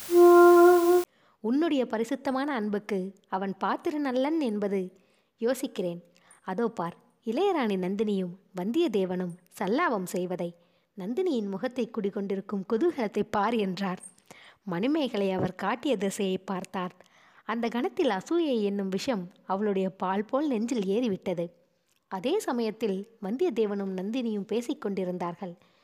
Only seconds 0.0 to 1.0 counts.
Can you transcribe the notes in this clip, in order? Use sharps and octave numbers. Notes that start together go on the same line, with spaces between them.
F4